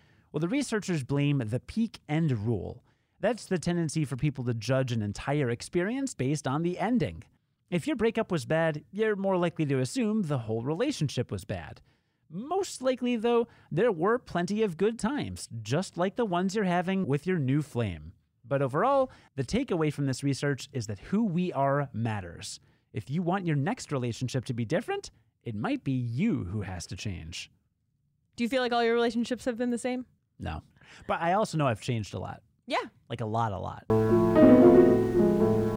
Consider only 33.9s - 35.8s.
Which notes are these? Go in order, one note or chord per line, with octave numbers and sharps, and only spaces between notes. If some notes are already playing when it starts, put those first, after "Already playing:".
Already playing: A2
F3 A3
A2 D#4
C4
B3
F3 A3 F4
F#4
A2
F3 G#3
A2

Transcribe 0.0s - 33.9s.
Well, the researchers blame the peak end rule. That's the tendency for people to judge an entire experience based on the ending. If your breakup was bad, you're more likely to assume the whole relationship was bad. Most likely, though, there were plenty of good times, just like the ones you're having with your new flame. But overall, the takeaway from this research is that who we are matters. If you want your next relationship to be different, it might be you who has to change. Do you feel like all your relationships have been the same? No. But I also know I've changed a lot. Yeah, Like a lot, a lot.